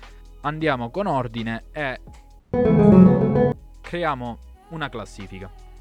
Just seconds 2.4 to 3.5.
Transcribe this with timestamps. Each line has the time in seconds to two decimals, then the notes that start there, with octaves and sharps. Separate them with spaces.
2.54 B3
2.65 D2 C#3 E3 A3
2.79 G#3
2.92 F#3
3.06 B3
3.21 A3
3.35 B3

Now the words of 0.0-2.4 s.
Andiamo con ordine e